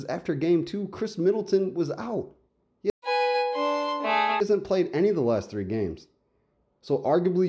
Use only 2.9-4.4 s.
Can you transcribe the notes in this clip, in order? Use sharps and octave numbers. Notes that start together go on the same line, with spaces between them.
B4 G#5
D4 C6
A3 G#4